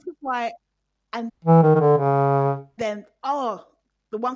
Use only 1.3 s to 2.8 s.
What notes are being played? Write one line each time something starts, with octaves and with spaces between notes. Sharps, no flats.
E3
D#3
D#3
D3
C#3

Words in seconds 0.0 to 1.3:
is why, and